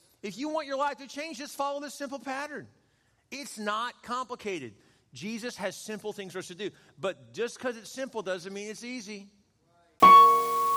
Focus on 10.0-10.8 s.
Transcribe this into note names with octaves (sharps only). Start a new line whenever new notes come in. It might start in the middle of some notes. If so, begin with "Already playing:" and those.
C#6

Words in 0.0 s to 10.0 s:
If you want your life to change, just follow this simple pattern. It's not complicated. Jesus has simple things for us to do. But just because it's simple doesn't mean it's easy.